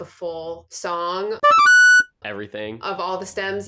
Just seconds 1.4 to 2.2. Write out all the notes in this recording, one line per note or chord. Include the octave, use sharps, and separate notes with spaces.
D5
E6
D6
F#6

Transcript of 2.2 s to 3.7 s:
Everything. of all the stems,